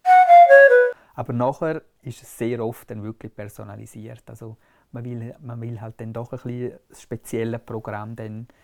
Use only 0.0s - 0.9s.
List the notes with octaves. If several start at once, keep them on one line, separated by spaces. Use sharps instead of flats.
F#5
F5
C#5
B4